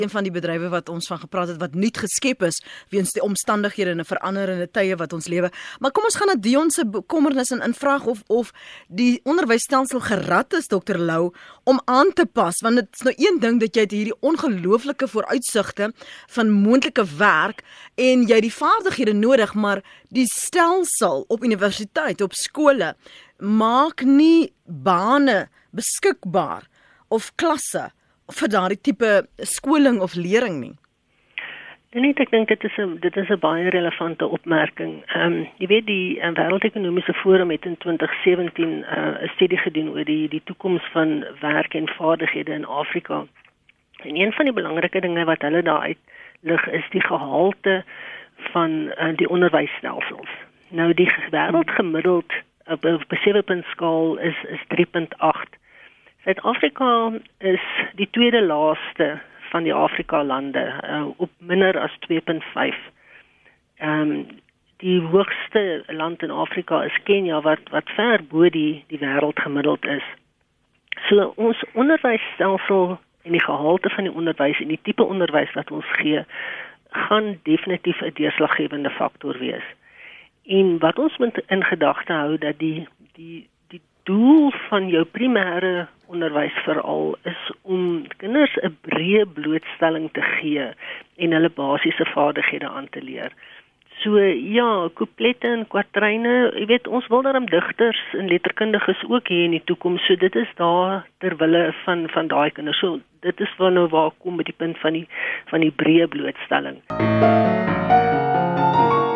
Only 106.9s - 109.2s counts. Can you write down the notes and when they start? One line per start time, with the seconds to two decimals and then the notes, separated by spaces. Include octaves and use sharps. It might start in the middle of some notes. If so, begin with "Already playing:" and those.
Already playing: A1 D#5
107.00 A2
107.22 A3 F5
107.45 F#3
107.67 A1
107.89 A#3 F#5
108.12 C#3
108.34 F3
108.56 C#3 A5
108.73 A#5
108.79 A#3
108.90 C#6